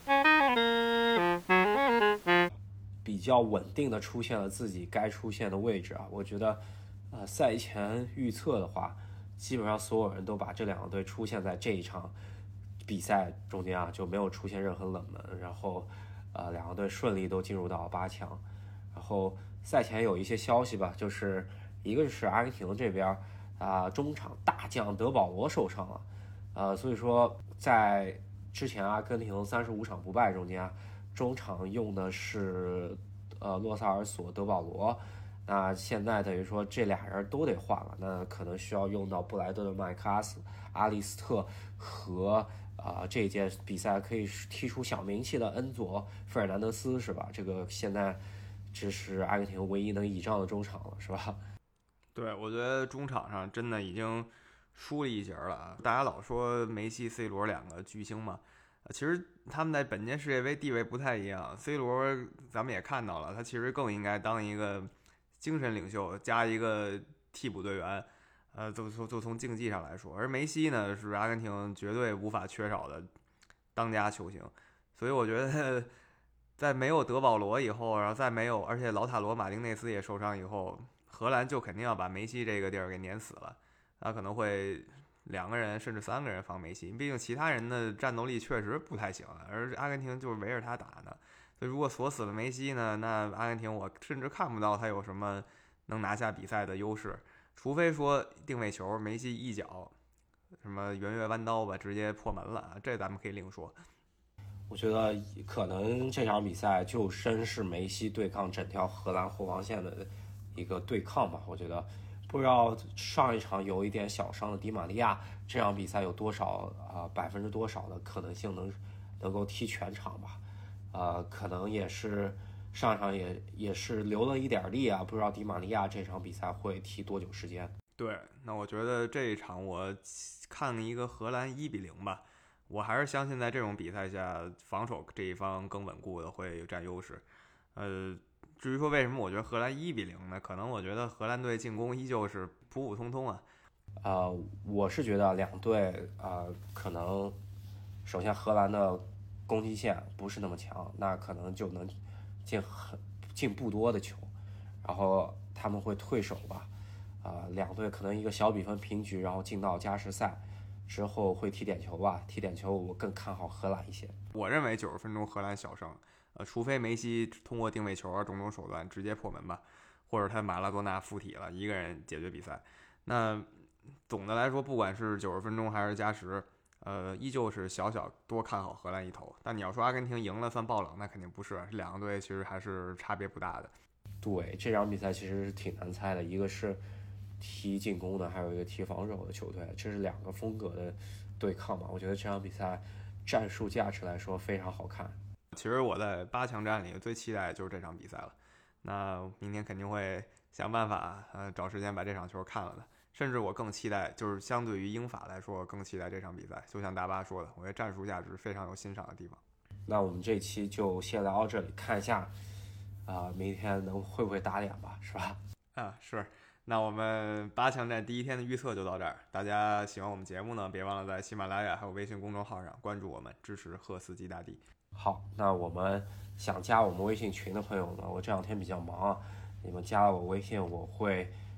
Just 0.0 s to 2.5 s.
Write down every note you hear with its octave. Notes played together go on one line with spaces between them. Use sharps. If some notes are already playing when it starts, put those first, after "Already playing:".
C#4
D#4
C#4
B3
A#3
F3
F#3
G#3
C#4
A#3
G#3
F3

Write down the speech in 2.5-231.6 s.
比较稳定的出现了自己该出现的位置啊。我觉得，呃，赛前预测的话，基本上所有人都把这两个队出现在这一场比赛中间啊就没有出现任何冷门，然后呃两个队顺利都进入到八强。然后赛前有一些消息吧，就是一个是阿根廷这边啊中场大将德保罗受伤了，呃所以说在之前阿根廷三十五场不败中间，中场用的是呃洛萨尔索、德保罗。那现在等于说这俩人都得换了，那可能需要用到布莱顿的麦克阿斯、阿里斯特和啊这届比赛可以踢出小名气的恩佐·费尔南德斯是吧？这个现在这是阿根廷唯一能倚仗的中场了是吧？对，我觉得中场上真的已经输了一截了啊！大家老说梅西、C 罗两个巨星嘛，其实他们在本届世界杯地位不太一样。C 罗 咱们也看到了，他其实更应该当一个。精神领袖加一个替补队员，呃，就就就从竞技上来说，而梅西呢是阿根廷绝对无法缺少的当家球星，所以我觉得在没有德保罗以后，然后再没有，而且老塔罗马丁内斯也受伤以后，荷兰就肯定要把梅西这个地儿给碾死了，他可能会两个人甚至三个人防梅西，毕竟其他人的战斗力确实不太行，而阿根廷就是围着他打的。所以，如果锁死了梅西呢？那阿根廷我甚至看不到他有什么能拿下比赛的优势，除非说定位球，梅西一脚什么圆月弯刀吧，直接破门了，这咱们可以另说。我觉得可能这场比赛就真是梅西对抗整条荷兰后防线的一个对抗吧。我觉得不知道上一场有一点小伤的迪玛利亚，这场比赛有多少啊百分之多少的可能性能能够踢全场吧？呃，可能也是上场也也是留了一点力啊，不知道迪玛利亚这场比赛会踢多久时间？对，那我觉得这一场我看一个荷兰一比零吧，我还是相信在这种比赛下，防守这一方更稳固的会占优势。呃，至于说为什么我觉得荷兰一比零呢？可能我觉得荷兰队进攻依旧是普普通通啊。呃，我是觉得两队啊，可能首先荷兰的。攻击线不是那么强，那可能就能进很进不多的球，然后他们会退守吧，啊，两队可能一个小比分平局，然后进到加时赛之后会踢点球吧，踢点球我更看好荷兰一些。我认为九十分钟荷兰小胜，呃，除非梅西通过定位球啊种种手段直接破门吧，或者他马拉多纳附体了，一个人解决比赛。那总的来说，不管是九十分钟还是加时。呃，依旧是小小多看好荷兰一头，但你要说阿根廷赢了算爆冷，那肯定不是。两个队其实还是差别不大的。对，这场比赛其实是挺难猜的，一个是踢进攻的，还有一个踢防守的球队，这是两个风格的对抗嘛。我觉得这场比赛战术价值来说非常好看。其实我在八强战里最期待就是这场比赛了，那明天肯定会想办法呃找时间把这场球看了的。甚至我更期待，就是相对于英法来说，更期待这场比赛。就像大巴说的，我觉得战术价值非常有欣赏的地方。那我们这期就先聊到这里，看一下啊，明天能会不会打脸吧，是吧？啊，是。那我们八强战第一天的预测就到这儿。大家喜欢我们节目呢，别忘了在喜马拉雅还有微信公众号上关注我们，支持赫斯基大帝。好，那我们想加我们微信群的朋友呢，我这两天比较忙啊，你们加了我微信，我会